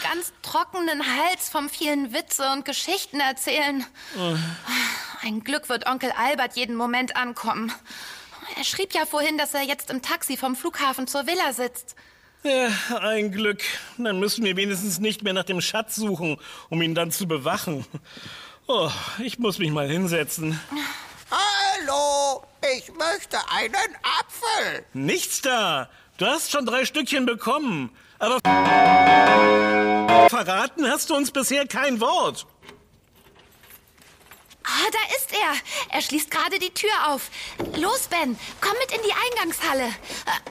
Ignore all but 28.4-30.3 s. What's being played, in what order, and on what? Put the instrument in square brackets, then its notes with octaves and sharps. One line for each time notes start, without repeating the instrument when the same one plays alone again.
[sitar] F#2 [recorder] F#5
[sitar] G2
F#2
G2
G#2
[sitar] A2 [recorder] F5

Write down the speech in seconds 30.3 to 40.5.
verraten hast du uns bisher kein Wort. Ah, da ist er. Er schließt gerade die Tür auf. Los, Ben, komm mit in die Eingangshalle. Äh,